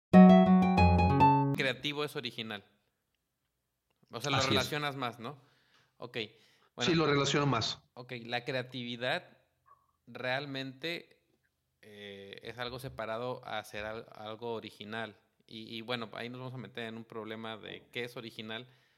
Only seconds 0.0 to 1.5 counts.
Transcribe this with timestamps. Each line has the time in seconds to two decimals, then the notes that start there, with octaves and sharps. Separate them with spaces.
0.13 F#3 D#5
0.29 E5
0.46 F#3
0.62 G5
0.77 F2 G#5
0.98 G#5
1.09 C#3
1.20 A5